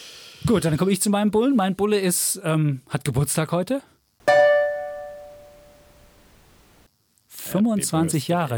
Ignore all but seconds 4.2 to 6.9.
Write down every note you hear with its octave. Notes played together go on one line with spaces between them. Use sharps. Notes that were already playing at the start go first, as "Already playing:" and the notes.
D5 F#5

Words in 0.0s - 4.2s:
Gut, dann komme ich zu meinem Bullen. Mein Bulle ist, ähm, hat Geburtstag heute.